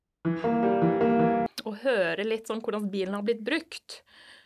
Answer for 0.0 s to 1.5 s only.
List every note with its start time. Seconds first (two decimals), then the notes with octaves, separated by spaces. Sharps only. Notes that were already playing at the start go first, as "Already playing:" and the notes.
0.25 E3
0.44 A#3
0.63 G3
0.82 E3
1.01 A#3
1.19 E3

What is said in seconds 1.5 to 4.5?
å høre litt sånn hvordan bilen har blitt brukt.